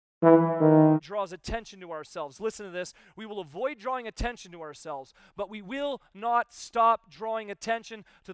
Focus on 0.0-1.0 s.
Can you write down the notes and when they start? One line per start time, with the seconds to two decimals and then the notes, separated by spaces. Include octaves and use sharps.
0.23 E3
0.61 D#3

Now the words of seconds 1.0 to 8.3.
draws attention to ourselves. Listen to this. We will avoid drawing attention to ourselves, but we will not stop drawing attention to